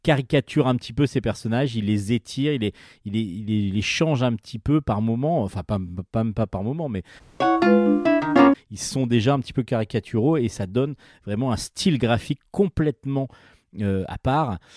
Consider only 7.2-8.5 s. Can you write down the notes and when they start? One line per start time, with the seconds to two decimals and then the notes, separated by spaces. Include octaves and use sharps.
7.40 E4 C#5 F#5 C#6
7.62 G#3 F4 B4
7.86 D4
8.05 E4
8.22 D#3
8.36 A#3 B3 C#4 F4